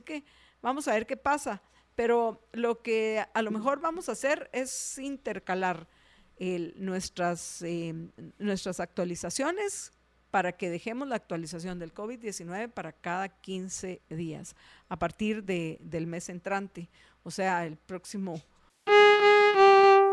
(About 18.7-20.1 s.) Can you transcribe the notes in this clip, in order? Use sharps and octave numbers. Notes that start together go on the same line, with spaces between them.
G#4
G#4
G4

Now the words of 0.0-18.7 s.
que vamos a ver qué pasa. Pero lo que a lo mejor vamos a hacer es intercalar nuestras, eh, nuestras actualizaciones para que dejemos la actualización del COVID-19 para cada 15 días a partir de, del mes entrante, o sea, el próximo,